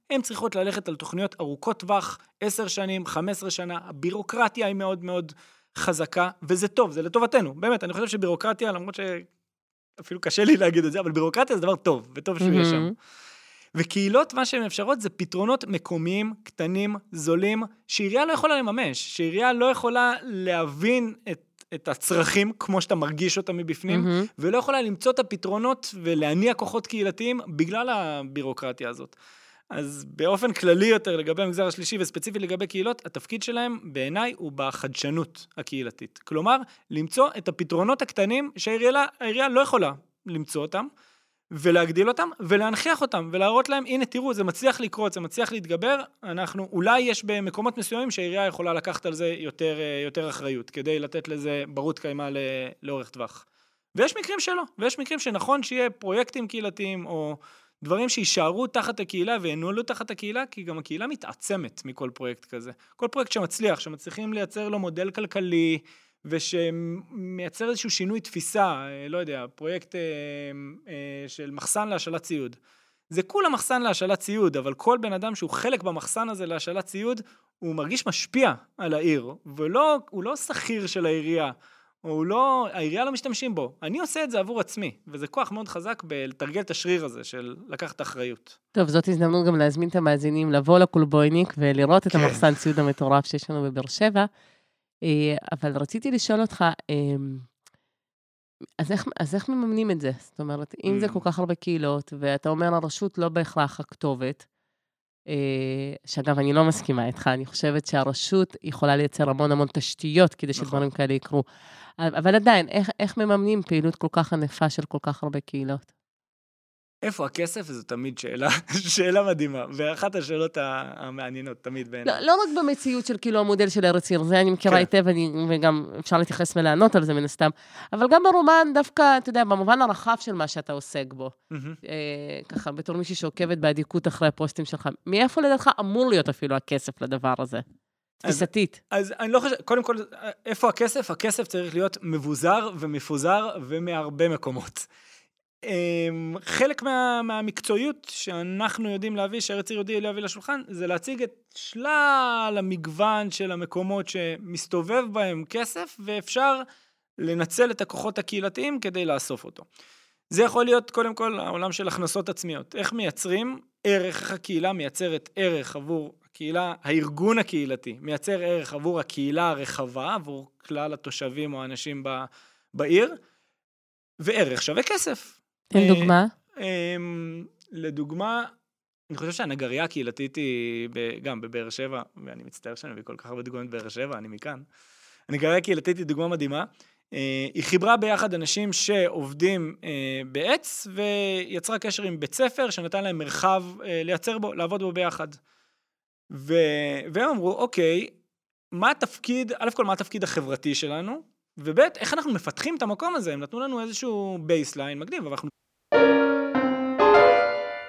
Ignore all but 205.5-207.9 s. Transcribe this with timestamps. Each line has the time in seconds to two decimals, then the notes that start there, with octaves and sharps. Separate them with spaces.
205.92 C#4 A#4 D5
206.55 C4
206.99 D4 G#4 A5 C6
207.14 B4 D5 F5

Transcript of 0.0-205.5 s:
הן צריכות ללכת על תוכניות ארוכות טווח, 10 שנים, 15 שנה, הבירוקרטיה היא מאוד מאוד חזקה, וזה טוב, זה לטובתנו, באמת, אני חושב שבירוקרטיה, למרות שאפילו קשה לי להגיד את זה, אבל בירוקרטיה זה דבר טוב, וטוב שהוא יהיה שם. וקהילות, מה שהן אפשרות זה פתרונות מקומיים, קטנים, זולים, שעירייה לא יכולה לממש, שעירייה לא יכולה להבין את, את הצרכים כמו שאתה מרגיש אותם מבפנים, מהמם. ולא יכולה למצוא את הפתרונות ולהניע כוחות קהילתיים בגלל הבירוקרטיה הזאת. אז באופן כללי יותר לגבי המגזר השלישי וספציפית לגבי קהילות, התפקיד שלהם בעיניי הוא בחדשנות הקהילתית. כלומר, למצוא את הפתרונות הקטנים שהעירייה העירייה לא יכולה למצוא אותם, ולהגדיל אותם, ולהנכיח אותם, ולהראות להם, הנה תראו, זה מצליח לקרות, זה מצליח להתגבר, אנחנו, אולי יש במקומות מסוימים שהעירייה יכולה לקחת על זה יותר, אה, יותר אחריות, כדי לתת לזה ברות קיימא לאורך טווח. ויש מקרים שלא, ויש מקרים שנכון שיהיה פרויקטים קהילתיים, או דברים שיישארו תחת הקהילה וינוהלו תחת הקהילה, כי גם הקהילה מתעצמת מכל פרויקט כזה. כל פרויקט שמצליח, שמצליחים לייצר לו מודל כלכלי, ושמייצר איזשהו שינוי תפיסה, אה, לא יודע, פרויקט אה, אה, של מחסן להשאלת ציוד. זה כולה מחסן להשאלת ציוד, אבל כל בן אדם שהוא חלק במחסן הזה להשאלת ציוד, הוא מרגיש משפיע על העיר, ולא, הוא לא שכיר של העירייה, הוא לא, העירייה לא משתמשים בו. אני עושה את זה עבור עצמי, וזה כוח מאוד חזק בלתרגל את השריר הזה של לקחת אחריות. טוב, זאת הזדמנות גם להזמין את המאזינים לבוא לקולבויניק ולראות את כן. המחסן ציוד המטורף שיש לנו בבאר שבע. אה, אבל רציתי לשאול אותך, אה, אז איך, אז איך מממנים את זה? זאת אומרת, אם זה Mm. כל כך הרבה קהילות, ואתה אומר הרשות לא בהכרח הכתובת, אה, שאגב, אני לא מסכימה איתך, אני חושבת שהרשות יכולה לייצר המון המון תשתיות כדי נכון. שדברים כאלה יקרו. אבל עדיין, איך, איך מממנים פעילות כל כך ענפה של כל כך הרבה קהילות? איפה הכסף? זו תמיד שאלה, שאלה מדהימה, ואחת השאלות המעניינות תמיד בעיניי. לא, לא רק במציאות של כאילו המודל של ארץ עיר, זה אני מכירה כן. היטב, אני, וגם אפשר להתייחס ולענות על זה מן הסתם, אבל גם ברומן דווקא, אתה יודע, במובן הרחב של מה שאתה עוסק בו, מהמם. אה, ככה, בתור מישהי שעוקבת באדיקות אחרי הפוסטים שלך, מאיפה לדעתך אמור להיות אפילו הכסף לדבר הזה? אז- תפיסתית. אז אני לא חושב, קודם כל, איפה הכסף? הכסף צריך להיות מבוזר ומפוזר ומהרבה מקומות. אמ, חלק מה, מהמקצועיות שאנחנו יודעים להביא, שארץ עיר יודעים להביא לשולחן, זה להציג את שלל המגוון של המקומות שמסתובב בהם כסף, ואפשר לנצל את הכוחות הקהילתיים כדי לאסוף אותו. זה יכול להיות קודם כל העולם של הכנסות עצמיות. איך מייצרים ערך, איך הקהילה מייצרת ערך עבור הקהילה, הארגון הקהילתי מייצר ערך עבור הקהילה הרחבה, עבור כלל התושבים או האנשים ב, בעיר, וערך שווה כסף. תן אה, דוגמה. אמ, לדוגמה, אני חושב שהנגרייה הקהילתית היא גם בבאר שבע, ואני מצטער שאני מביא כל כך הרבה דוגמאות בבאר שבע, אני מכאן. הנגרייה הקהילתית היא דוגמה מדהימה. אה, היא חיברה ביחד אנשים שעובדים אה, בעץ, ויצרה קשר עם בית ספר שנתן להם מרחב לייצר בו, לעבוד בו ביחד. ו... והם אמרו, אוקיי, מה התפקיד, א' כל מה התפקיד החברתי שלנו, וב' איך אנחנו מפתחים את המקום הזה, הם נתנו לנו איזשהו baseline מגניב, אבל אנחנו